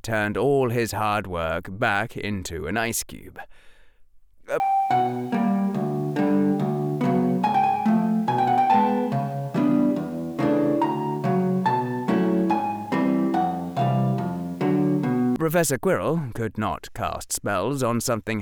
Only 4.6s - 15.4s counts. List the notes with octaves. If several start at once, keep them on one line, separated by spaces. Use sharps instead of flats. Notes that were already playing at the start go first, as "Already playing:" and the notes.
Already playing: G5
B2 F#5
G3 A#3
D2
D3 G3
D2
C#3 F#3 B3
G#2 G#5
G5
G#5
F3 A3
B2 G#5
G5
F#5
G5
G#3 B3 A5
C#3
E3 G3 B3 D4
E2
C#3 E3 A3 D4
D2 A#5
C#3 F#3
B2 A5
F#3 A3 C#4 E4
G#2 G#5
E3 G3 C4
F2 F#5
C3 E3 G3 F5
F2
D3 F#3
B2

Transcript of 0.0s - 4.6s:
turned all his hard work back into an ice cube. Uh,